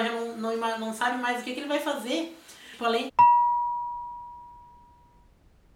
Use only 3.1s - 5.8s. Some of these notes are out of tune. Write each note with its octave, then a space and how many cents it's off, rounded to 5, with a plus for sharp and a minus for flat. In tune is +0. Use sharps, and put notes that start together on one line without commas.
B5 -45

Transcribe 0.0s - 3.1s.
já não, não, não sabe mais o que, que ele vai fazer. Tipo, além